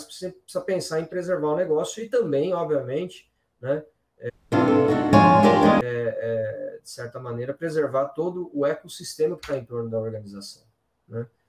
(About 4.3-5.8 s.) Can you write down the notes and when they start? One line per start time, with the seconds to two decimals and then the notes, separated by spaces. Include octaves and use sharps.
4.52 C3 E3 G3 D4 F4
4.68 A4
4.88 D4 D#4 F#4
5.13 F3 G#3 C#5 D5 G#5
5.43 D4 F4 G4 A#4 D5
5.61 E2 G#3 C#4 D#5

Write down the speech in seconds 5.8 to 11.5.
é, de certa maneira, preservar todo o ecossistema que está em torno da organização. Né?